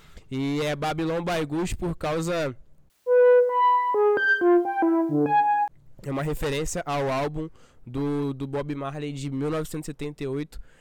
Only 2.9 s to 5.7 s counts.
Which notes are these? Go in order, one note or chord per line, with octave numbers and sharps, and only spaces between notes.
B4
B5
G#4
G6
F4
G5
E4
D3
G#5
G#5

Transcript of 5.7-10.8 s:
É uma referência ao álbum do, do Bob Marley de 1978,